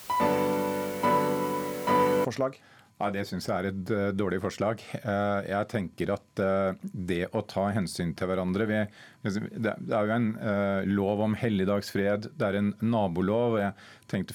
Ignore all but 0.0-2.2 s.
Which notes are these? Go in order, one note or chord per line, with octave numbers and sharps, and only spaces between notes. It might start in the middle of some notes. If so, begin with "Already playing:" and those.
B5
G2 D3 F#3 B3 D4 A5
G2 D3 F#3 B3 D4 B5
G2 D3 F#3 B3 D4 B5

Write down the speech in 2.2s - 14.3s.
forslag? Ja, Det syns jeg er et uh, dårlig forslag. Uh, jeg tenker at uh, det å ta hensyn til hverandre Det er jo en lov om helligdagsfred, det er en nabolov. Jeg tenkte